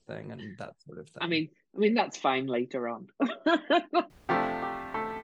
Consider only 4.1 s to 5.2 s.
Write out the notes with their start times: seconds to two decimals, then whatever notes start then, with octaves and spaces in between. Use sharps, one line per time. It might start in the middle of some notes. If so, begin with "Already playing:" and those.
4.29 C3 F3 A3 D4 G4
4.62 G4
4.94 A3 A4